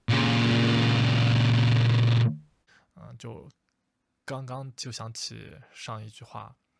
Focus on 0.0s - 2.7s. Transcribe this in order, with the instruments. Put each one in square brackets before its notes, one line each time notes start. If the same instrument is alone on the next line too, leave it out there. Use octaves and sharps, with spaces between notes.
[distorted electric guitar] A#2 C#3